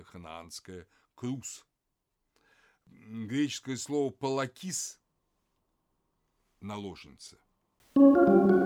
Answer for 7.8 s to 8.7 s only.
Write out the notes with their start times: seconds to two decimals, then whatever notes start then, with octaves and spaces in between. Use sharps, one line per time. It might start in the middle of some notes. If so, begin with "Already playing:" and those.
7.96 C#4
8.15 F4
8.27 G3
8.49 F#4